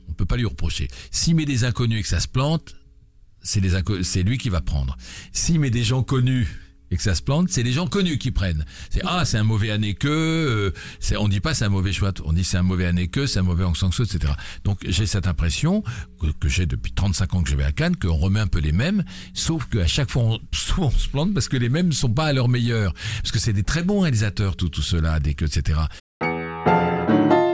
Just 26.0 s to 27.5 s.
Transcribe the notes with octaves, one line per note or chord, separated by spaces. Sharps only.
E2 C#7
E1 F2 F3 F5 A5
A2 D3 D#3 F#3
F4 D#5 A5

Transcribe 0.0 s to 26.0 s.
On peut pas lui reprocher. S'il met des inconnus et que ça se plante, c'est lui qui va prendre. S'il met des gens connus et que ça se plante, c'est les gens connus qui prennent. C'est ah c'est un mauvais année que, euh, c'est on dit pas c'est un mauvais choix, on dit c'est un mauvais année que, c'est un mauvais Aung San Suu, etc. Donc j'ai cette impression que, j'ai depuis 35 ans que je vais à Cannes qu'on remet un peu les mêmes, sauf qu'à chaque fois on, on se plante parce que les mêmes ne sont pas à leur meilleur, parce que c'est des très bons réalisateurs tout tout cela, des que etc.